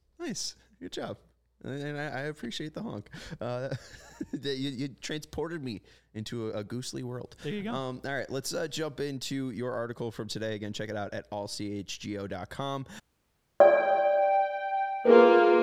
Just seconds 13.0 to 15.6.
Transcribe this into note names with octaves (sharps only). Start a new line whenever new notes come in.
D5 G5
A#3 F4 G#4 A#4 B4